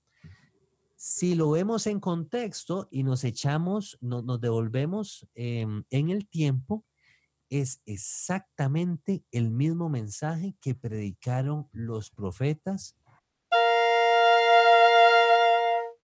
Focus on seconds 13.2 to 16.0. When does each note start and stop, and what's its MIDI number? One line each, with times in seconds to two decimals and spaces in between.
13.52 15.84 70
13.52 15.84 77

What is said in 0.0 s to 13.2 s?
si lo vemos en contexto y nos echamos, nos devolvemos em, en el tiempo, es exactamente el mismo mensaje que predicaron los profetas